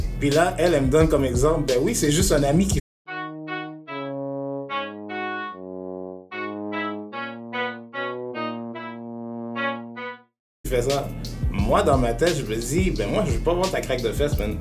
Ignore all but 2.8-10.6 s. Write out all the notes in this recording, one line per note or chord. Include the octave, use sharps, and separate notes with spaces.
D#3 F#4
F#4
C#3 E4
G#2 C#4
F#4
F#2
G#2 F#4
E4
A#2 C#4
B3
B2 C#4
A#2 D#4
A#2 E4
C#4
B3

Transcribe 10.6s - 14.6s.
fait ça. Moi, dans ma tête, je me dis, ben moi, je veux pas voir ta craque de fesses, man.